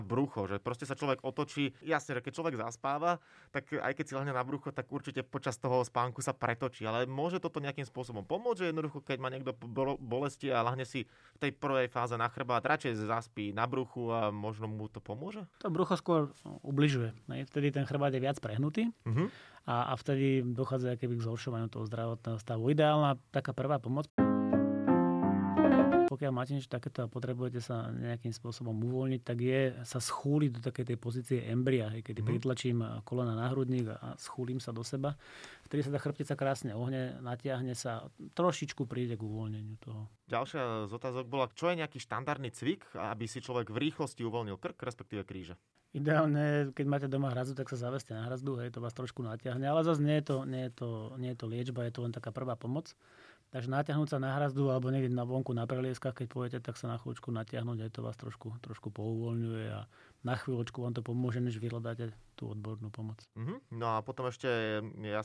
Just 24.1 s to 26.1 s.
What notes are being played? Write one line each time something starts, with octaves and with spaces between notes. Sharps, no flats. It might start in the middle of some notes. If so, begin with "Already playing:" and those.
G#2 C4
G#2 C#4
F3 C4
G2
G2 D#4
C#4
C4
C#4
F4